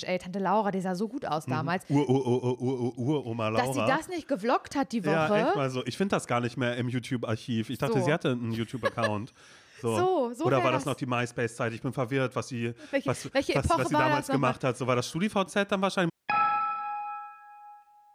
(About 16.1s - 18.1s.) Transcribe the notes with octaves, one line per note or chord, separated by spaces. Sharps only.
G#5 E6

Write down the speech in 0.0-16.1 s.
ey, Tante Laura, die sah so gut aus damals. Ur, Ur, Ur, Ur, Ur, Ur, Oma Laura. Dass sie das nicht gevloggt hat die Woche. Ja, echt mal so. Ich finde das gar nicht mehr im YouTube-Archiv. Ich dachte, So. sie hatte einen YouTube-Account. So. So, so Oder war das noch die MySpace-Zeit? Ich bin verwirrt, was sie, Welche- was, welche was, was sie damals gemacht hat. So war das StudiVZ dann wahrscheinlich?